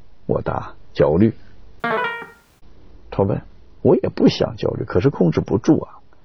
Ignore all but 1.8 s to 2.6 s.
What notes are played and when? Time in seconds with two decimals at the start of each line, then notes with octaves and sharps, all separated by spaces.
1.84 A#3
1.91 A3
1.97 B4
2.04 A#4